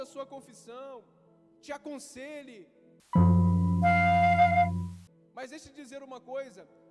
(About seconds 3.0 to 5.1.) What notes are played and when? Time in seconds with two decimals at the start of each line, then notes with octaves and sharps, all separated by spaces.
3.13 F#2 F3 B5
3.82 F5